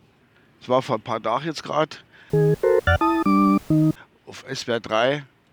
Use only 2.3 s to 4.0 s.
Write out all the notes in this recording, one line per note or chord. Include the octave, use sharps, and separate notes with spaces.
D#3 G#4
F#4 A4 A#4 C5
F2 D5 F#5 F6 F#6 A6
E4 A5 D#6
G3 D4 D6
D#3 D#4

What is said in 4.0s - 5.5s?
auf SWR 3